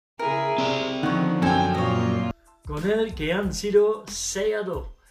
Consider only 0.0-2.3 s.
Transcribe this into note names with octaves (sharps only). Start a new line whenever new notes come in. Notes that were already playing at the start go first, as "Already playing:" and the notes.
C#3 E4 G#4 A#4
C3 C4 D5
D3 D#3 F3 C#5 F#5
F#2 C4 A4 G5 G#5
A#2 A#3 F4 C#5 D#5